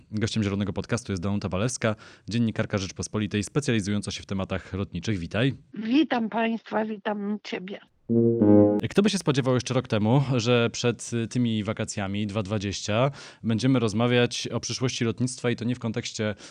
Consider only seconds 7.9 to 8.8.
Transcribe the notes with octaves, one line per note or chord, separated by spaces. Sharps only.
A#2
G#2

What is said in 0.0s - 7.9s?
Gościem Zielonego Podcastu jest Danuta Walewska, dziennikarka Rzeczpospolitej specjalizująca się w tematach lotniczych. Witaj. Witam Państwa, witam Ciebie.